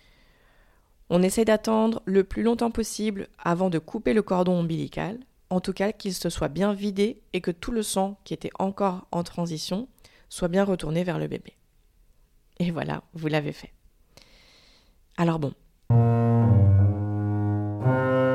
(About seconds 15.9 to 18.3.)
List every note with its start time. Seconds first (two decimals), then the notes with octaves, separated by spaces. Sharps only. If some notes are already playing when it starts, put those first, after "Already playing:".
Already playing: A#2
16.42 G2
16.78 G#2
17.83 C3